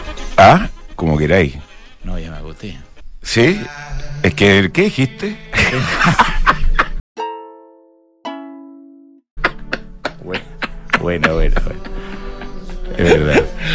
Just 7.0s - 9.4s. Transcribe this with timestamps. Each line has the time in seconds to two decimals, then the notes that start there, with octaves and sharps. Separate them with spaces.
7.17 E4 A4 C5 A#5
8.25 C#4 E4 E5 B5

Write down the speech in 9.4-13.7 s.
bueno, bueno, bueno, Es verdad.